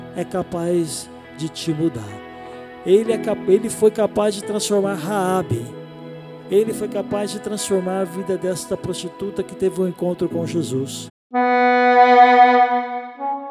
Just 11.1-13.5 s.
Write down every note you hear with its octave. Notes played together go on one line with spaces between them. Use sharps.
B3
C#4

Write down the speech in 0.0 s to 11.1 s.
é capaz de te mudar. Ele, é, ele foi capaz de transformar Raabe. Ele foi capaz de transformar a vida desta prostituta que teve um encontro com Jesus.